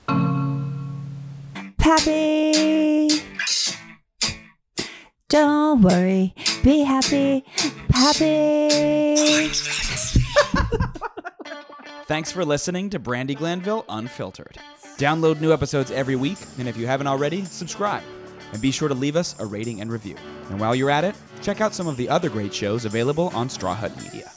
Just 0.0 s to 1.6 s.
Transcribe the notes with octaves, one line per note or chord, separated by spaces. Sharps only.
A#2 C#3 F3 A3 C4 C#4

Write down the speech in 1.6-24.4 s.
pappy. Don't worry, be happy, pappy. Thanks for listening to Brandi Glanville Unfiltered. Download new episodes every week, and if you haven't already, subscribe. And be sure to leave us a rating and review. And while you're at it, check out some of the other great shows available on Straw Hut Media.